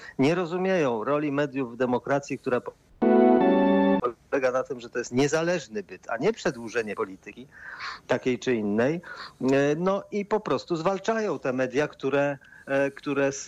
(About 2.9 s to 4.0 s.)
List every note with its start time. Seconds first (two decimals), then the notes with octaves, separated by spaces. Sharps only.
3.02 A3 B3 E4 F#4
3.41 G3 C#4 A5